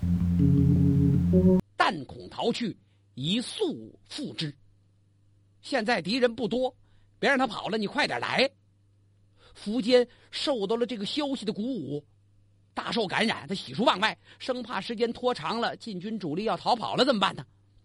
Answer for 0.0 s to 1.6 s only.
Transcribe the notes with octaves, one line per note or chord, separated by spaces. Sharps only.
F2
F2
C#3
F2
C#3
F2
F2
F#3